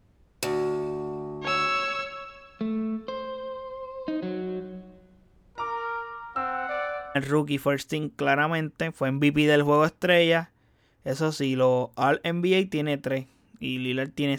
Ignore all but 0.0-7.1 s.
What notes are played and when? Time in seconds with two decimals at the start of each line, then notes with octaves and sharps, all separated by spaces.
0.43 D2
1.42 C#5 E6
2.61 A3
3.08 C5
4.08 D#4
4.23 F#3
5.58 A#4 A#5 D6
6.36 C4 F#5 E6
6.69 D5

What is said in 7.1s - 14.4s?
Rookie First Team claramente. Fue MVP del juego estrella. Eso sí, lo All NBA tiene 3. Y Lillard tiene